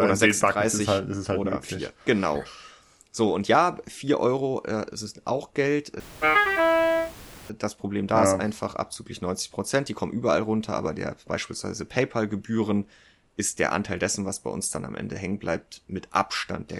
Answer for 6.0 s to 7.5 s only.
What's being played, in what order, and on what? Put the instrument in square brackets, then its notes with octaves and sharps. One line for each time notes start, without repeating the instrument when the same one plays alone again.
[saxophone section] D#3
G#4
G4
E4